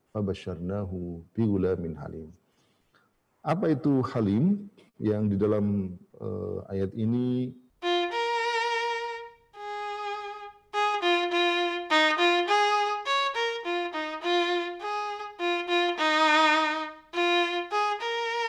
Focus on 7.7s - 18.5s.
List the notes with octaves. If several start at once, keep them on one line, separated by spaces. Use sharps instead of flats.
F4
A#4
G#4
G#4
F4
F4
D#4
F4
G#4
C#5
A#4
F4
D#4
F4
G#4
F4
F4
D#4
F4
G#4
A#4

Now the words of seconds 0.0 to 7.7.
Fabasyarnahu biulamin halim. Apa itu halim yang di dalam uh, ayat ini